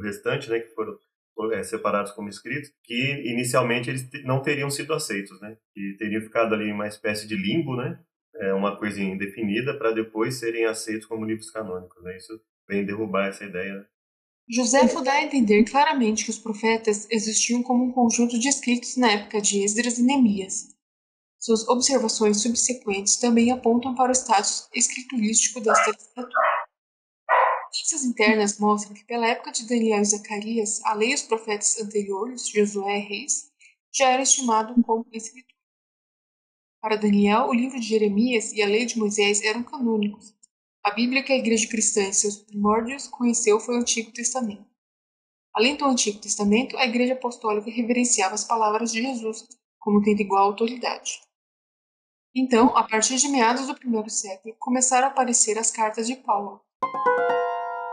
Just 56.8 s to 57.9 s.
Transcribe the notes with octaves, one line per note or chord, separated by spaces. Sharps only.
C6
G#5
B4
F5
A#5